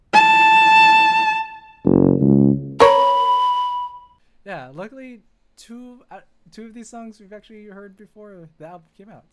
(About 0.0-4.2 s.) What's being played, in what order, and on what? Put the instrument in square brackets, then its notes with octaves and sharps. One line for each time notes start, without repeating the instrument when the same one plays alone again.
[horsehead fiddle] A5
[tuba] F#1
C#2
[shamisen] A#4 C#5 [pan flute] B5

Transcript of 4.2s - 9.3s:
yeah, luckily, two uh, two of these songs we've actually heard before the album came out.